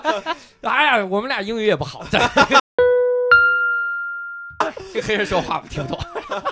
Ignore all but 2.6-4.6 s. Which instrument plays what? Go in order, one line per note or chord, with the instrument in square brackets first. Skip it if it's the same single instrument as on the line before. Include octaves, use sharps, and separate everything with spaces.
[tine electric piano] B4
F6